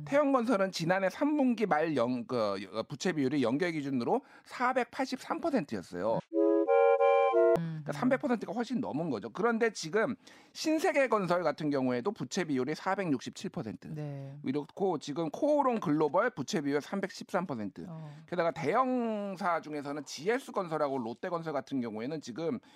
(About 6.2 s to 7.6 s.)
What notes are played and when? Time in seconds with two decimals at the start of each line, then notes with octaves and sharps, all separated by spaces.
6.32 E4 G#4 C#5
6.66 A#4 C#5 G5 C6
6.98 A#4 C#5 G5 C6
7.32 F4 A#4 E5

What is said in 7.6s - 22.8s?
음. 그러니까 300%가 훨씬 넘은 거죠. 그런데 지금 신세계 건설 같은 경우에도 부채 비율이 467%. 네. 이렇고 지금 코오롱 글로벌 부채 비율 313%. 어. 게다가 대형사 중에서는 GS건설하고 롯데건설 같은 경우에는 지금